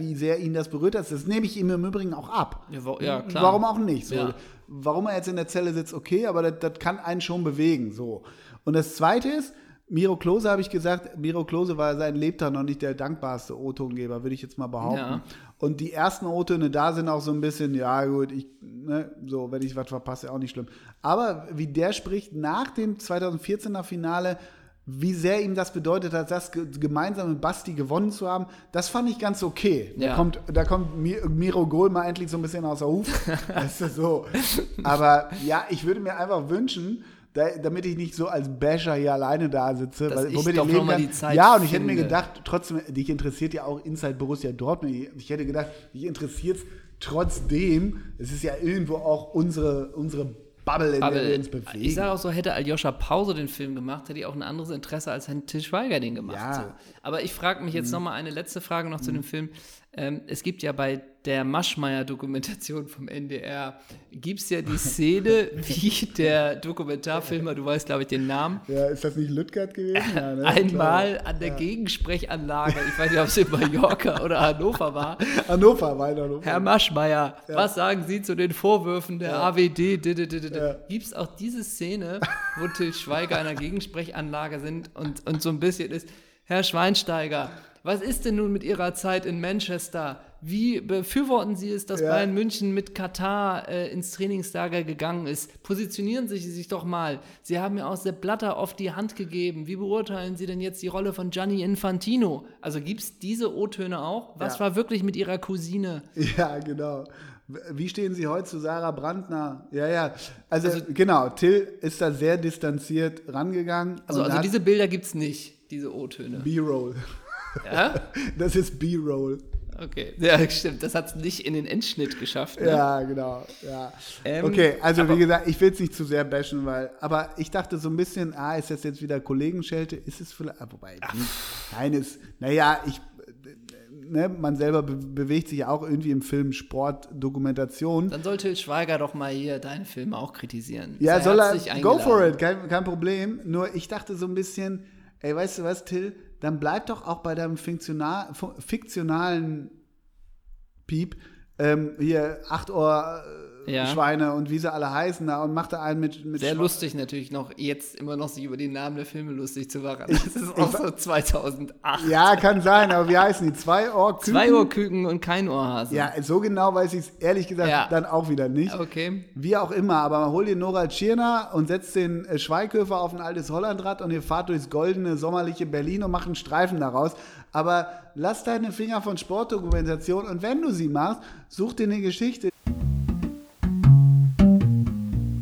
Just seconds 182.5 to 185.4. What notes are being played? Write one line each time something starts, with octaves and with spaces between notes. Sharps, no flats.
E2
C#2
F3
D4
F#3
C#3
G3
A#2
G#2
A#1